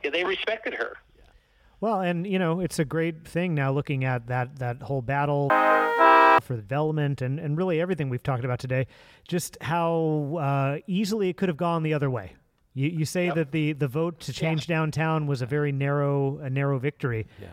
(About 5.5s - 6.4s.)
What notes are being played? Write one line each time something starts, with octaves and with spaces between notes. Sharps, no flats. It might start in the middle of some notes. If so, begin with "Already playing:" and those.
Already playing: G#3 C4 D#4
A#4
C4 E4 G4